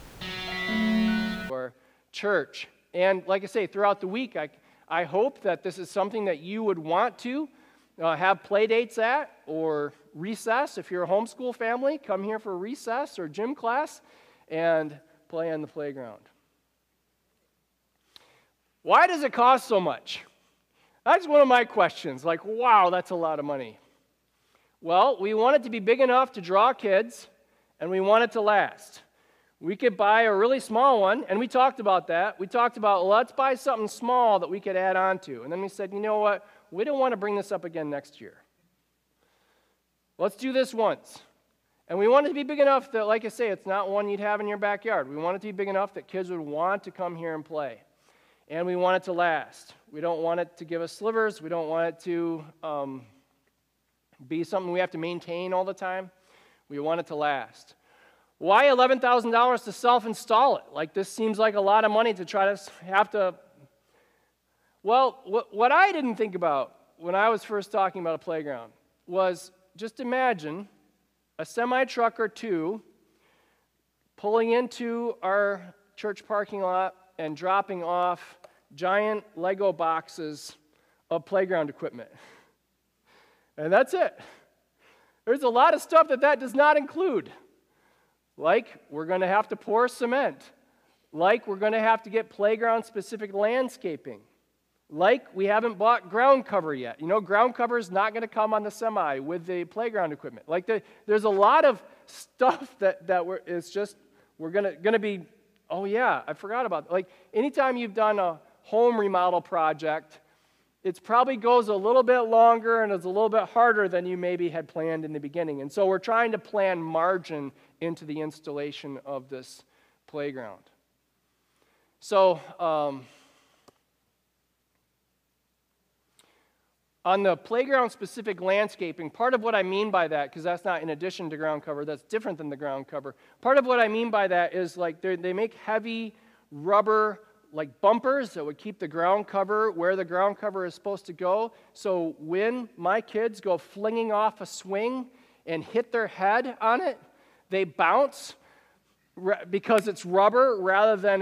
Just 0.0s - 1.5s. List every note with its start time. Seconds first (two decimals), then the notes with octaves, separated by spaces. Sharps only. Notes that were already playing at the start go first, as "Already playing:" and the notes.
0.22 F#3
0.48 F5 B6
0.68 A3
1.08 F#6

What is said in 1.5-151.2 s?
our church and like I say, throughout the week, I, I hope that this is something that you would want to uh, have play dates at or recess. If you're a homeschool family, come here for recess or gym class and play on the playground. Why does it cost so much? That's one of my questions. Like, wow, that's a lot of money. Well, we want it to be big enough to draw kids, and we want it to last. We could buy a really small one, and we talked about that. We talked about let's buy something small that we could add on to. And then we said, you know what? We don't want to bring this up again next year. Let's do this once. And we want it to be big enough that, like I say, it's not one you'd have in your backyard. We want it to be big enough that kids would want to come here and play. And we want it to last. We don't want it to give us slivers. We don't want it to um, be something we have to maintain all the time. We want it to last. Why $11,000 to self install it? Like, this seems like a lot of money to try to have to. Well, what I didn't think about when I was first talking about a playground was just imagine a semi truck or two pulling into our church parking lot and dropping off giant Lego boxes of playground equipment. And that's it. There's a lot of stuff that that does not include. Like we're going to have to pour cement. Like we're going to have to get playground specific landscaping. Like we haven't bought ground cover yet. You know, ground cover is not going to come on the semi with the playground equipment. Like the, there's a lot of stuff that, that we're, it's just, we're going to, going to be, oh yeah, I forgot about that. Like anytime you've done a home remodel project, it probably goes a little bit longer and is a little bit harder than you maybe had planned in the beginning. And so we're trying to plan margin into the installation of this playground. So, um, on the playground specific landscaping, part of what I mean by that, because that's not in addition to ground cover, that's different than the ground cover. Part of what I mean by that is like they make heavy rubber like bumpers that would keep the ground cover where the ground cover is supposed to go. So when my kids go flinging off a swing and hit their head on it, they bounce because it's rubber rather than